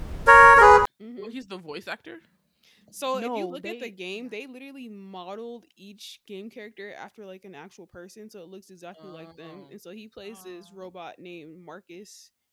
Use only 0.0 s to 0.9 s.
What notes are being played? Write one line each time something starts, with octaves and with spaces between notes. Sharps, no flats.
A#4 C#5
A#4
G#4 B4